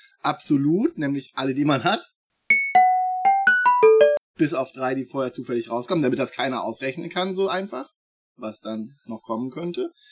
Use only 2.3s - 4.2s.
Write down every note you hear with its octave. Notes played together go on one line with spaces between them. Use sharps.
C#7
F#5
G5
F#6
B5
A4
D5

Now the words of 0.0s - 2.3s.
absolut, nämlich alle, die man hat,